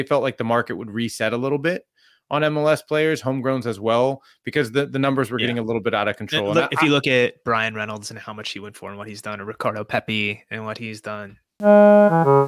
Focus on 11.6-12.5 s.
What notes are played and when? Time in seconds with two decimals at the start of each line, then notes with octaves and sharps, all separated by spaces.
11.62 G#3
12.09 E3
12.24 C#3